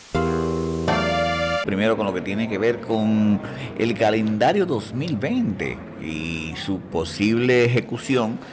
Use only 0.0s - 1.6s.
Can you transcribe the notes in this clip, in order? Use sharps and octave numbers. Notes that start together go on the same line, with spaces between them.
E2 G4 A#4 F5 C6
F#3 A3 C4 D5 F5